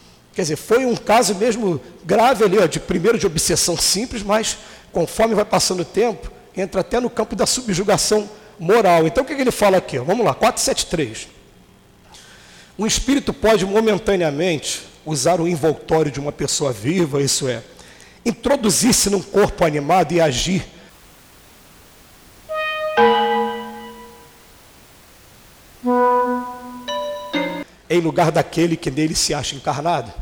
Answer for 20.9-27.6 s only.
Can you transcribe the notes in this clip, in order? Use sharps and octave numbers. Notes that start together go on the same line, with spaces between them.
D#5
A3 A#4 G#5 B5
B3
D5 B5
F3 D4 D#4 C#5 C7